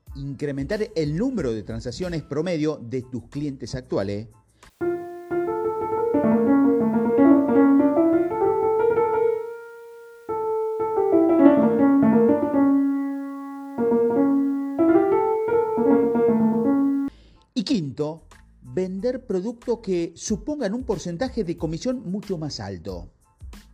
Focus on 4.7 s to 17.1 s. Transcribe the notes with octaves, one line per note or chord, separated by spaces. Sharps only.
F4
F4
A4
A4
A4
A4
A#4
D4
A3
A#3
C#4
A#3
A3
A#3
A#3
C#4
E4
D4
A#3
C#4
D4
E4
F4
A4
G4
A4
A4
A#4
A#4
A4
A#4
A4
A4
G4
E4
E4
C#4
D4
A3
A#3
C#4
A3
A#3
D4
D4
C#4
A#3
A#3
A#3
C#4
E4
F4
G4
A4
A#4
A4
A#3
C#4
A#3
A#3
A#3
A3
A3
A#3
C#4